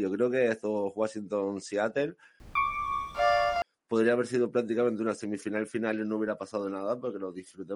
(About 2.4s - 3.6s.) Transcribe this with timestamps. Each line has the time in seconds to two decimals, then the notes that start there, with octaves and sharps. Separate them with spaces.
2.55 C#6 D6
3.17 D5 F5